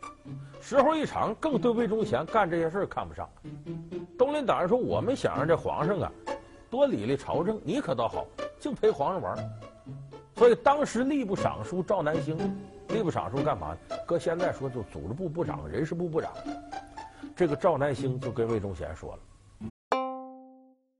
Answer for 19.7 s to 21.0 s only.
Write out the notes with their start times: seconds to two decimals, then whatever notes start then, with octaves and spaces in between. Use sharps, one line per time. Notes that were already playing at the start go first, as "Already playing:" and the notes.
19.92 C4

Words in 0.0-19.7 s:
时候一长，更对魏忠贤干这些事看不上。东林党人说：“我们想让这皇上啊多理理朝政，你可倒好，净陪皇上玩。”所以当时吏部尚书赵南星，吏部尚书干嘛？搁现在说就组织部部长、人事部部长。这个赵南星就跟魏忠贤说了，